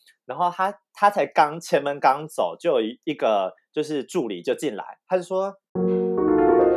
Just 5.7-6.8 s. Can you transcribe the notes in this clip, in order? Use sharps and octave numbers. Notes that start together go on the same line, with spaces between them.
F#3 A#3
D#4 F#4
F4 A4
F4 A4
F#4 A#4
C5 D#5